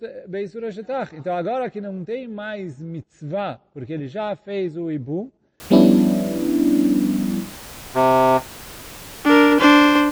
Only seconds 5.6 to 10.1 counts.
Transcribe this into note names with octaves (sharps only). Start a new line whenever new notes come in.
F3 G3 B3 C#4 D4 E4
C3
D4 A#4
D4 C5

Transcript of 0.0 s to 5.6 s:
beisura shetach. Então agora que não tem mais mitzvah, porque ele já fez o ibum,